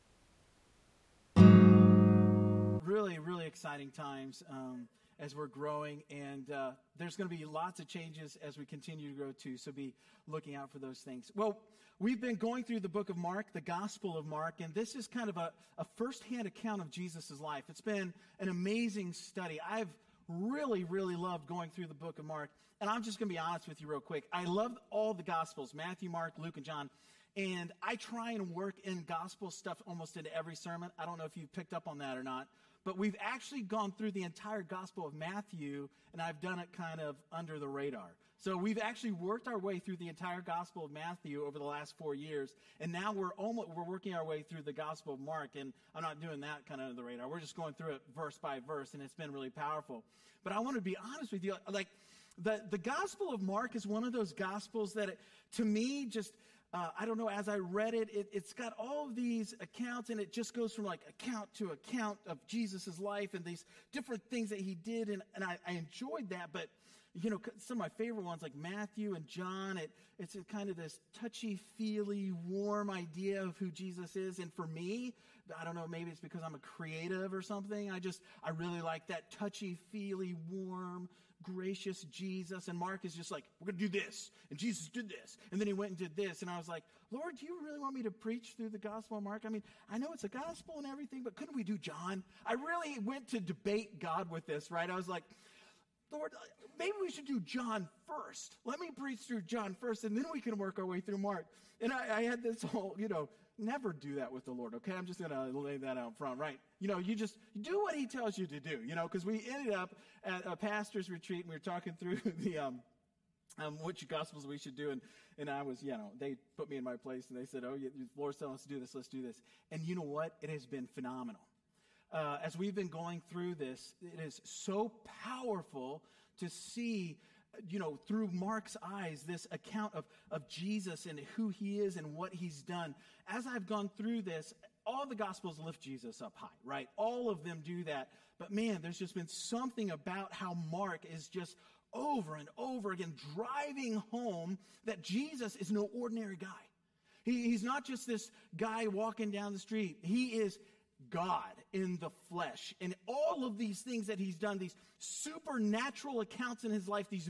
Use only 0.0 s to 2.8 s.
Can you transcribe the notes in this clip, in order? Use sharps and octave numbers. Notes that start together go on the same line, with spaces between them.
G#2 F#3 D#4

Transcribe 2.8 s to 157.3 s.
Really, really exciting times. Um, as we're growing. And uh, there's going to be lots of changes as we continue to grow too. So be looking out for those things. Well, we've been going through the book of Mark, the Gospel of Mark, and this is kind of a, a firsthand account of Jesus' life. It's been an amazing study. I've really, really loved going through the book of Mark. And I'm just going to be honest with you real quick. I love all the Gospels Matthew, Mark, Luke, and John. And I try and work in gospel stuff almost into every sermon. I don't know if you've picked up on that or not but we've actually gone through the entire Gospel of Matthew, and I've done it kind of under the radar. So we've actually worked our way through the entire Gospel of Matthew over the last four years, and now we're almost we're working our way through the Gospel of Mark, and I'm not doing that kind of under the radar. We're just going through it verse by verse, and it's been really powerful. But I want to be honest with you, like the the Gospel of Mark is one of those Gospels that, it, to me, just uh, I don't know, as I read it, it, has got all of these accounts, and it just goes from like account to account of Jesus' life and these different things that he did, and, and I, I enjoyed that. But, you know, some of my favorite ones like Matthew and John, it, it's kind of this touchy feely, warm idea of who Jesus is. And for me, I don't know, maybe it's because I'm a creative or something. I just, I really like that touchy feely, warm, gracious Jesus. And Mark is just like, we're going to do this. And Jesus did this. And then he went and did this. And I was like, Lord, do you really want me to preach through the gospel of Mark? I mean, I know it's a gospel and everything, but couldn't we do John? I really went to debate God with this, right? I was like, Lord, maybe we should do John first. Let me preach through John first, and then we can work our way through Mark. And I, I had this whole, you know, never do that with the Lord, okay? I'm just going to lay that out front, right? You know, you just do what he tells you to do, you know, because we ended up at a pastor's retreat and we were talking through the, um, um, which gospels we should do. And, and I was, you know, they put me in my place and they said, oh, the Lord's telling us to do this, let's do this. And you know what? It has been phenomenal. Uh, as we've been going through this, it is so powerful to see you know, through Mark's eyes, this account of, of Jesus and who he is and what he's done. As I've gone through this, all the gospels lift Jesus up high, right? All of them do that. But man, there's just been something about how Mark is just over and over again driving home that Jesus is no ordinary guy. He, he's not just this guy walking down the street. He is God in the flesh. And all of these things that he's done, these supernatural accounts in his life, these